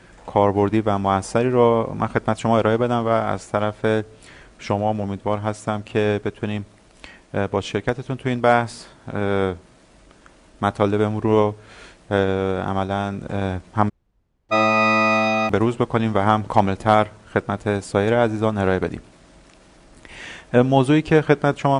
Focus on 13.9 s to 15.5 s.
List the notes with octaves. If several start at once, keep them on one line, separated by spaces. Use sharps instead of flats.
A2 E5 D#6